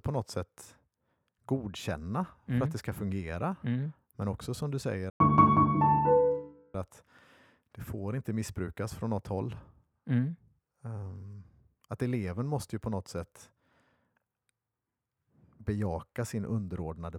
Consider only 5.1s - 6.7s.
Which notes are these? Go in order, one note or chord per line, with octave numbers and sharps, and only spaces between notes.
D2 C#6
D2 C#6
D2 C#6
D2
A5
D3
B4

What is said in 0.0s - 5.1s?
på något sätt godkänna för Mm. att det ska fungera. Mm. Men också som du säger